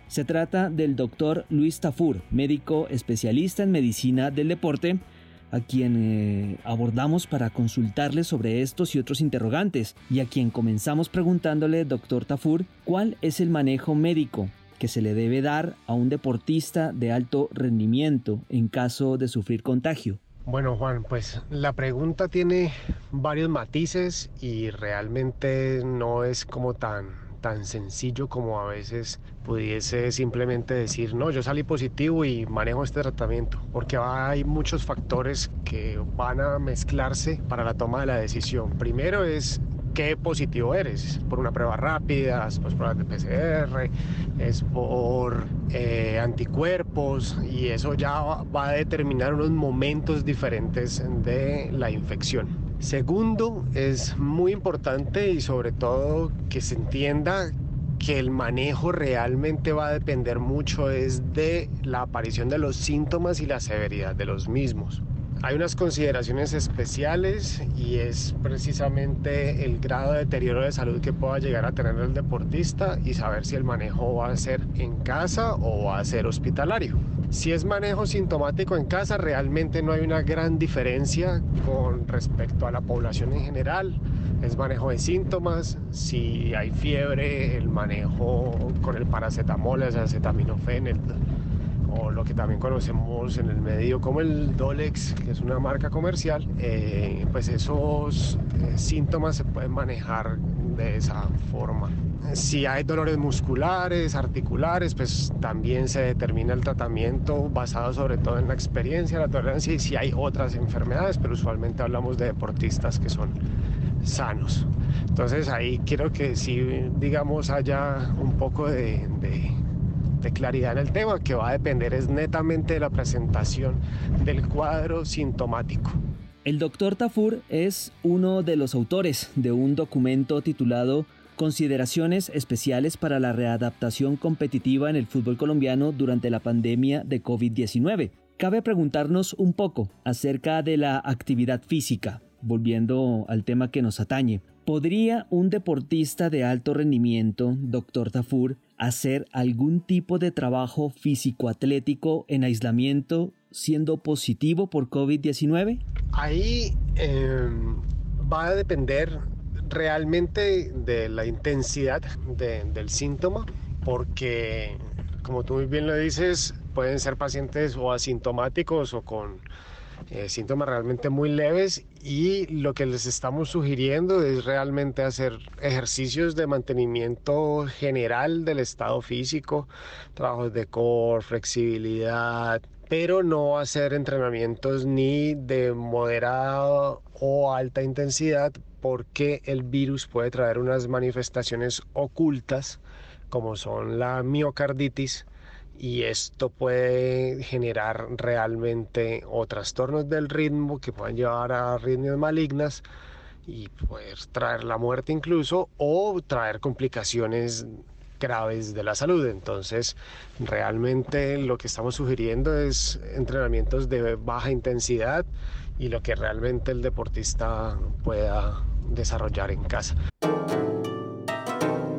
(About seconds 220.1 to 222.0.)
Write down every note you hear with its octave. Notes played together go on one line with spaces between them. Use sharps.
F2 D#3 F3 G#3 D5
F#2 A2 C3 F#3
D5
G4 D#5 E5 A#5
B3 F4 E5
F2 B2 D#3 C4 C#5 G5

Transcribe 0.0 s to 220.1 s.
Se trata del doctor Luis Tafur, médico especialista en medicina del deporte, a quien eh, abordamos para consultarle sobre estos y otros interrogantes y a quien comenzamos preguntándole, doctor Tafur, cuál es el manejo médico que se le debe dar a un deportista de alto rendimiento en caso de sufrir contagio. Bueno Juan, pues la pregunta tiene varios matices y realmente no es como tan tan sencillo como a veces pudiese simplemente decir, no, yo salí positivo y manejo este tratamiento, porque hay muchos factores que van a mezclarse para la toma de la decisión. Primero es qué positivo eres, por una prueba rápida, es por pruebas de PCR, es por eh, anticuerpos y eso ya va a determinar unos momentos diferentes de la infección. Segundo, es muy importante y sobre todo que se entienda que el manejo realmente va a depender mucho es de la aparición de los síntomas y la severidad de los mismos. Hay unas consideraciones especiales y es precisamente el grado de deterioro de salud que pueda llegar a tener el deportista y saber si el manejo va a ser en casa o va a ser hospitalario. Si es manejo sintomático en casa, realmente no hay una gran diferencia con respecto a la población en general. Es manejo de síntomas, si hay fiebre, el manejo con el paracetamol, el acetaminofén, el o lo que también conocemos en el medio como el Dolex, que es una marca comercial, eh, pues esos eh, síntomas se pueden manejar de esa forma. Si hay dolores musculares, articulares, pues también se determina el tratamiento basado sobre todo en la experiencia, la tolerancia y si hay otras enfermedades, pero usualmente hablamos de deportistas que son sanos. Entonces ahí quiero que si digamos haya un poco de de claridad en el tema, que va a depender es netamente de la presentación del cuadro sintomático. El doctor Tafur es uno de los autores de un documento titulado Consideraciones especiales para la readaptación competitiva en el fútbol colombiano durante la pandemia de COVID-19. Cabe preguntarnos un poco acerca de la actividad física, volviendo al tema que nos atañe. ¿Podría un deportista de alto rendimiento, doctor Tafur, hacer algún tipo de trabajo físico-atlético en aislamiento siendo positivo por COVID-19? Ahí em, va a depender realmente de la intensidad del síntoma, porque como tú muy bien lo dices, pueden ser pacientes o asintomáticos o con eh, síntomas realmente muy leves y lo que les estamos sugiriendo es realmente hacer ejercicios de mantenimiento general del estado físico, trabajos de core, flexibilidad, pero no hacer entrenamientos ni de moderada o alta intensidad porque el virus puede traer unas manifestaciones ocultas como son la miocarditis y esto puede generar realmente o trastornos del ritmo que pueden llevar a arritmias malignas y poder traer la muerte incluso o traer complicaciones graves de la salud. Entonces, realmente lo que estamos sugiriendo es entrenamientos de baja intensidad y lo que realmente el deportista pueda desarrollar en casa.